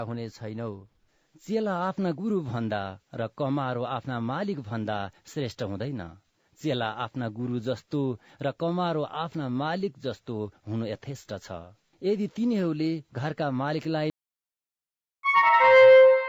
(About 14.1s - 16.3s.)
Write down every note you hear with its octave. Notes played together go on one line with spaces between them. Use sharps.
C#6
A#5
E5
A#5
C5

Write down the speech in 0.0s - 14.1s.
हुने छैनौ। चेला आफ्ना गुरु भन्दा र कमारो आफ्ना मालिक भन्दा श्रेष्ठ हुँदैन। चेला आफ्ना गुरु जस्तो र कमारो आफ्ना मालिक जस्तो हुनु यथेष्ट छ। यदि तिनीहरूले घरका मालिकलाई